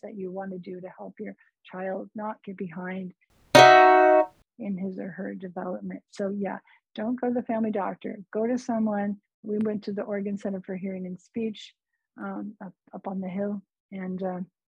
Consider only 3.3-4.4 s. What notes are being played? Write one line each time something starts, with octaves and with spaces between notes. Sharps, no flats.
D#4 F#4 E5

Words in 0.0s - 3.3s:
that you want to do to help your child not get behind